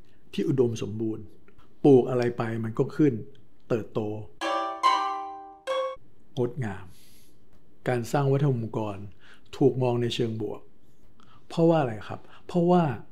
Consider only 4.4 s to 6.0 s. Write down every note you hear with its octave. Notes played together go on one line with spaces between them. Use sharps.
E4 G4 C#5 D5
D#4 G4 B5 C6
C5 C#6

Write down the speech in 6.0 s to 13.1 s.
งดงามการสร้างวัฒนธรรมองค์กรถูกมองในเชิงบวกเพราะว่าอะไรครับ เพราะว่า